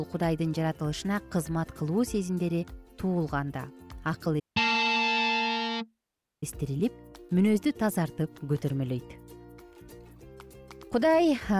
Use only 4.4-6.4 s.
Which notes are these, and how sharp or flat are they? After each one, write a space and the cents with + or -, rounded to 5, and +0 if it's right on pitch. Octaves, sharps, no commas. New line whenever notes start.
A#3 -20 A5 +0